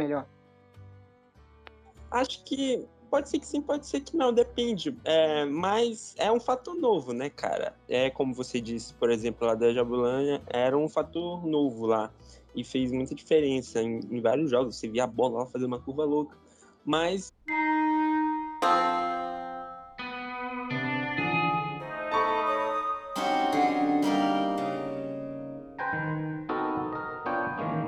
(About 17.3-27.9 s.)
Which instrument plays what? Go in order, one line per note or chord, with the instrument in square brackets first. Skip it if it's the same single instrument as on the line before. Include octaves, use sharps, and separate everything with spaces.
[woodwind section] D#4 [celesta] A#5 C7
[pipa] F3 C4
[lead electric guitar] B3
[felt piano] C3 [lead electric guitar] D4
[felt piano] F#5
[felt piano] D3 E3 F3 [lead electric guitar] G#4
[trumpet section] A3 D#4 [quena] C5
[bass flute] A4 [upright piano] A5 C#6 [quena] B5
[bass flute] C#5 [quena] D#6
[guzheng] C4 C#4 D#4 F#4 G4 C#5
F#2 D3 G#4
G3 A#3 D#4 A#4
C#3
[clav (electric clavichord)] B4 C5 G5 G#5 A#5
D#3
B3 C4 D#4 F#4 A4 A#4
A#4 D#5
B3 D4 F4 C#5 G5
D#3 E3 G#3 A#3 C#4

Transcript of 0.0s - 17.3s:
melhor. Acho que Pode ser que sim, pode ser que não, depende. É, mas é um fator novo, né, cara? É como você disse, por exemplo, lá da Jabulani, era um fator novo lá. E fez muita diferença em, em vários jogos. Você via a bola lá fazer uma curva louca. Mas